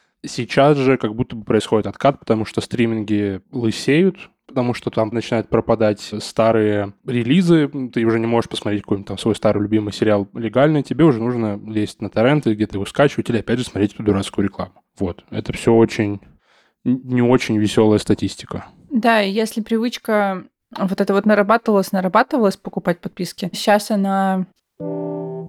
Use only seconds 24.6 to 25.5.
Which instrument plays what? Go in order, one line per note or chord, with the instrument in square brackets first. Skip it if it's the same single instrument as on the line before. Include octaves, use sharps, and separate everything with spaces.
[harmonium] C3 [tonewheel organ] E3 [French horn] D4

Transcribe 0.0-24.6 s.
Сейчас же как будто бы происходит откат, потому что стриминги лысеют, потому что там начинают пропадать старые релизы, ты уже не можешь посмотреть какой-нибудь там свой старый любимый сериал легально, тебе уже нужно лезть на торренты, где-то его скачивать или опять же смотреть эту дурацкую рекламу. Вот, это все очень не очень веселая статистика. Да, если привычка вот это вот нарабатывалось, нарабатывалось покупать подписки. Сейчас она